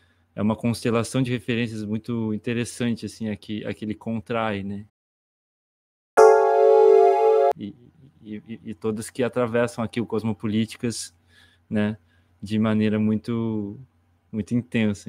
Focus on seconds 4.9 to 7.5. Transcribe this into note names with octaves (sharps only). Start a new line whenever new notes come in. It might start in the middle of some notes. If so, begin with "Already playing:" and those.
G4 A4 C#5 F5 G#5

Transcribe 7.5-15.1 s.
E, e, e todas que atravessam aqui o Cosmopolíticas, né? De maneira muito muito intensa.